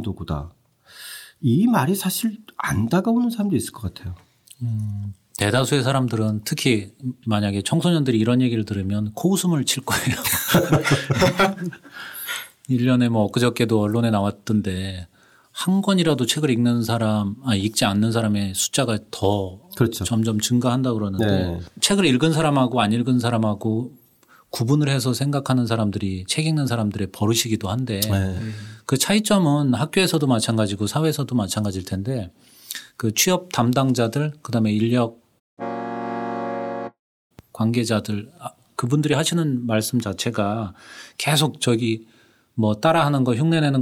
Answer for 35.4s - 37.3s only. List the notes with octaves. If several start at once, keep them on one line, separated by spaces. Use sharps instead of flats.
A#2 F#3 A#3 C#4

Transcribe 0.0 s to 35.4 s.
도구다. 이 말이 사실 안 다가오는 사람도 있을 것 같아요. 대다수의 사람들은 특히 만약에 청소년들이 이런 얘기를 들으면 코웃음을 칠 거예요. 1년에 뭐 엊그저께도 언론에 나왔던데 한 권이라도 책을 읽는 사람, 아, 읽지 않는 사람의 숫자가 더 그렇죠. 점점 증가한다 그러는데 네. 책을 읽은 사람하고 안 읽은 사람하고 구분을 해서 생각하는 사람들이 책 읽는 사람들의 버릇이기도 한데 네. 그 차이점은 학교에서도 마찬가지고 사회에서도 마찬가지일 텐데 그 취업 담당자들 그다음에 인력